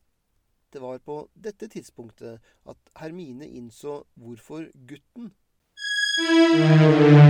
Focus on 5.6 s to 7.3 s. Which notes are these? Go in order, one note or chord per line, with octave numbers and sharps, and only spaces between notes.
G#6
E4
D#3
D3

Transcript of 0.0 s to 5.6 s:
Det var på dette tidspunktet at Hermine innså hvorfor gutten